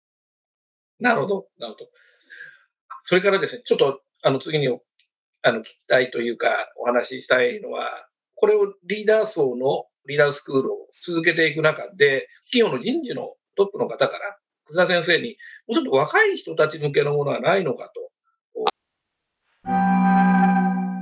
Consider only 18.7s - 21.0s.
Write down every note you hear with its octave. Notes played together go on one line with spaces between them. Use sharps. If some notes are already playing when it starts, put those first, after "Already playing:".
F#3 B3 G5